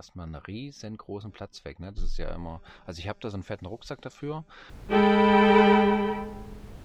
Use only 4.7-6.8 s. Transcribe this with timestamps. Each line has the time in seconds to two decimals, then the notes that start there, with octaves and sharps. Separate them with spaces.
4.90 G#3 A4 G5 B5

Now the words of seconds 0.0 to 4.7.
erstmal einen riesengroßen Platz weg. Ne? Das ist ja immer, also ich habe da so einen fetten Rucksack dafür